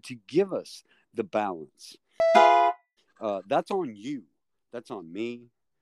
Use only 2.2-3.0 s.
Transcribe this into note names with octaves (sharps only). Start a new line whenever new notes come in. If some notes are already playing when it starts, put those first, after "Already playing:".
Already playing: E5
F4 G#4 B4 F5